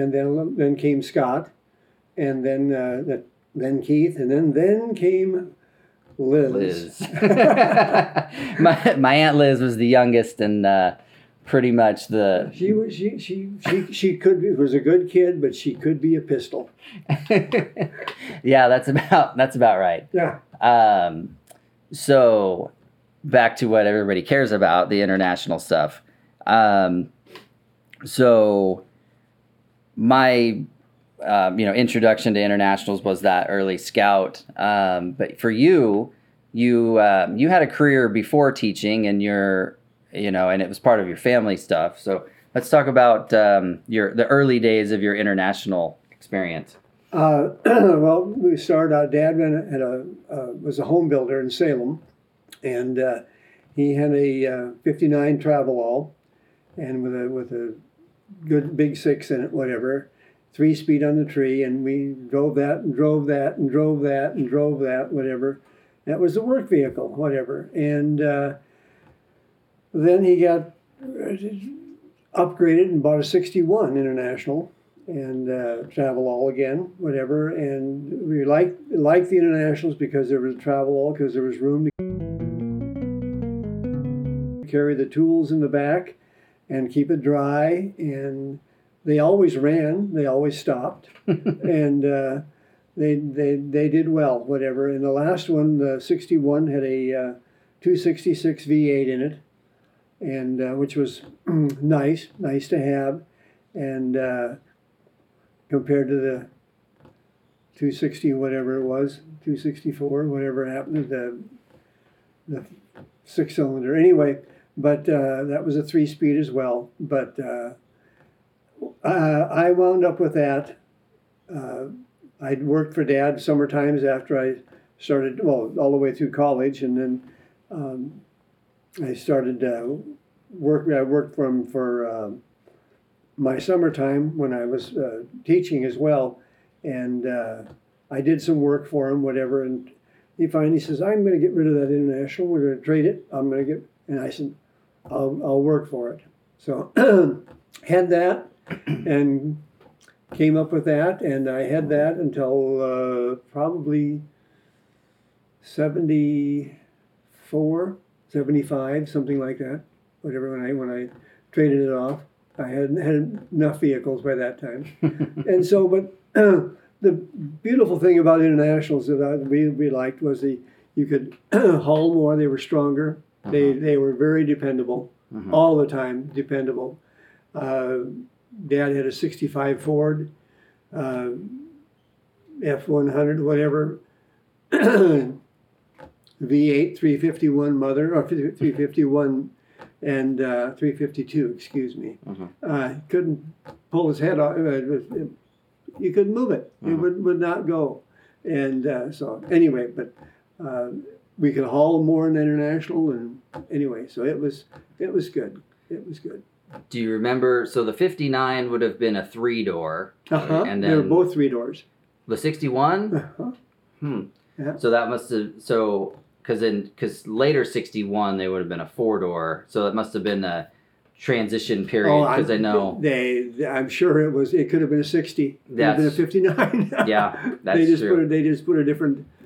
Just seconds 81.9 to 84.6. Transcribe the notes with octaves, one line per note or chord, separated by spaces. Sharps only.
F#3
G#1
E3
A#2 E3
A#3
A#1
C#4
C#4
B1 B3
B3
B1
A#3
G#1 G#3
B3
C#3
B3
C#2 B3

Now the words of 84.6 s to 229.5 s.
carry the tools in the back and keep it dry. And they always ran, they always stopped, and uh, they they they did well, whatever. And the last one, the '61, had a uh, 266 V8 in it, and uh, which was nice, nice to have, and uh, compared to the 260 whatever it was 264 whatever happened to the the six cylinder. Anyway but uh, that was a three speed as well but uh, uh, I wound up with that uh, I'd worked for dad summer times after I started well all the way through college and then um, I started uh, work I worked for him for um my summertime when I was uh, teaching as well and uh, I did some work for him, whatever. And he finally says, "I'm going to get rid of that international. We're going to trade it. I'm going to get." And I said, "I'll, I'll work for it." So had that, and came up with that, and I had that until uh, probably 74, 75, something like that. Whatever when I when I traded it off. I had had enough vehicles by that time, and so but the beautiful thing about internationals that I, we, we liked was the you could haul more. They were stronger. They they were very dependable Mhm. all the time. Dependable. Uh, Dad had a '65 Ford F100, whatever. V8 351 mother or 351 and uh, 352, excuse me. Mhm. Uh, couldn't pull his head off. It was, it, you couldn't move it. It Mhm. would, would not go. And uh, so anyway, but uh, we could haul more in international and anyway, so it was it was good. It was good. Do you remember? So the 59 would have been a three door, Uh-huh. and they were both three doors. the 61. Uh-huh. Hmm. Yeah. So that must have so because in because later 61 they would have been a four door. So it must have been a transition period because I, know. they, I'm sure it was. It could have been a sixty. Could been a fifty-nine. Yeah, that's they just true. put a, they just put a different